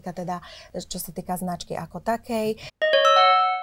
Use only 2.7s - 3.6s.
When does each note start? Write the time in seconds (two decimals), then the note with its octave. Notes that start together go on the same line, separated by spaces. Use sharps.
2.82 D#5
2.93 C#5
3.05 E6
3.16 F#5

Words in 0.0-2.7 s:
týka teda, čo sa týka značky ako takej.